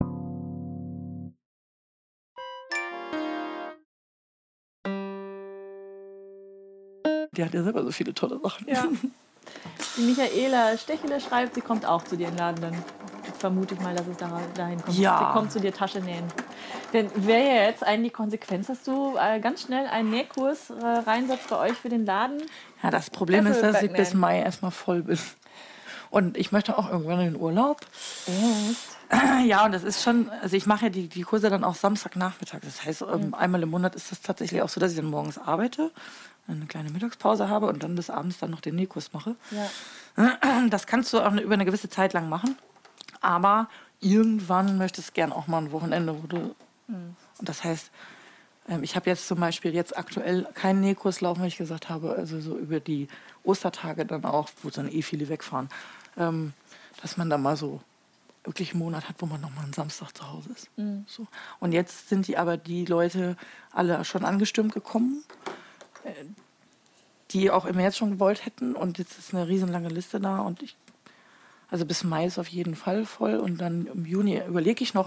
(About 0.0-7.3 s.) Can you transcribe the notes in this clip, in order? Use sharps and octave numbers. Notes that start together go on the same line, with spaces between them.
G2 C#3 F3 B3
C5 B5
F4 D5 G5 A#5 A6 D7
G3 A#3 C#4
D#4
G3
D#4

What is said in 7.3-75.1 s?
Die hat ja selber so viele tolle Sachen. Ja. Die Michaela Stechele schreibt, sie kommt auch zu dir in den Laden. Dann vermute ich mal, dass es da, dahin kommt. Ja. Sie kommt zu dir Tasche nähen. Denn wäre ja jetzt eigentlich die Konsequenz, dass du äh, ganz schnell einen Nähkurs äh, reinsetzt bei euch für den Laden. Ja, das Problem ist, dass ich bis Mai erstmal voll bin. Und ich möchte auch irgendwann in den Urlaub. Ja, und das ist schon, also ich mache ja die, die Kurse dann auch Samstagnachmittag. Das heißt, mhm. einmal im Monat ist das tatsächlich auch so, dass ich dann morgens arbeite, eine kleine Mittagspause habe und dann bis abends dann noch den Nähkurs mache. Ja. Das kannst du auch über eine gewisse Zeit lang machen. Aber irgendwann möchtest du gern auch mal ein Wochenende, wo du. Mhm. Und das heißt, ähm, ich habe jetzt zum Beispiel jetzt aktuell keinen Nähkurs laufen, weil ich gesagt habe, also so über die Ostertage dann auch, wo dann eh viele wegfahren, ähm, dass man da mal so wirklich einen Monat hat, wo man noch mal einen Samstag zu Hause ist. Mhm. So. Und jetzt sind die aber die Leute alle schon angestimmt gekommen, die auch im März schon gewollt hätten. Und jetzt ist eine riesenlange Liste da und ich also bis Mai ist auf jeden Fall voll und dann im Juni überlege ich noch,